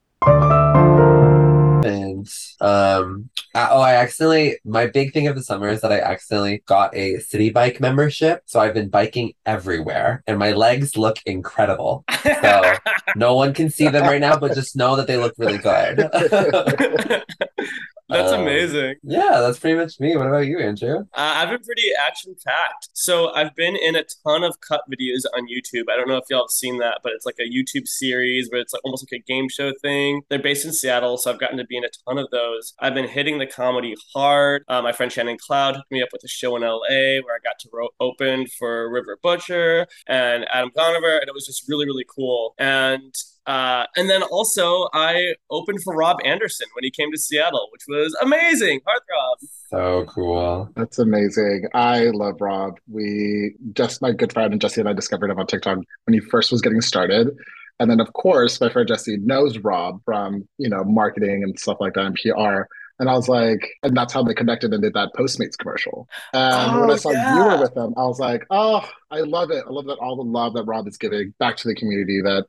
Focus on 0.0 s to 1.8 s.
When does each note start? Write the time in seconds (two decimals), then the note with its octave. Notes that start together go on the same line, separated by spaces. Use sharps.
0.22 C6
0.26 D2 D5 D6
0.42 D6
0.50 E5 E6
0.75 D3 F3 C5 C6
0.97 A#4 A#5
1.22 D2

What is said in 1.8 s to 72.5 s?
And um, I, oh, I accidentally, my big thing of the summer is that I accidentally got a Citi Bike membership. So I've been biking everywhere and my legs look incredible. So no one can see them right now, but just know that they look really good. That's um, amazing. Yeah, that's pretty much me. What about you, Andrew? Uh, I've been pretty action packed. So I've been in a ton of cut videos on YouTube. I don't know if y'all have seen that, but it's like a YouTube series where it's like almost like a game show thing. They're based in Seattle, so I've gotten to be in a ton of those. I've been hitting the comedy hard. Uh, my friend Shannon Cloud hooked me up with a show in LA where I got to ro- open for River Butcher and Adam Conover, and it was just really, really cool. And uh, and then also, I opened for Rob Anderson when he came to Seattle, which was amazing. Heartthrob. So cool. That's amazing. I love Rob. We just, my good friend and Jesse and I discovered him on TikTok when he first was getting started. And then, of course, my friend Jesse knows Rob from, you know, marketing and stuff like that and PR. And I was like, and that's how they connected and did that Postmates commercial. And Oh, when I oh, saw yeah. you were with them, I was like, oh, I love it. I love that all the love that Rob is giving back to the community that,